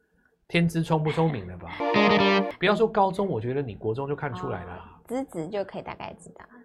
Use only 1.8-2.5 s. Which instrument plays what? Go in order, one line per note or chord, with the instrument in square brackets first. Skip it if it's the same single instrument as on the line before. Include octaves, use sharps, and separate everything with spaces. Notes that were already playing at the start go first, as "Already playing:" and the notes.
Already playing: [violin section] D4 F4 A#4 D5
[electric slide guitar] G#3
G#3
G3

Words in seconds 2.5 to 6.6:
不要说高中，我觉得你国中就看出来了，资质就可以大概知道，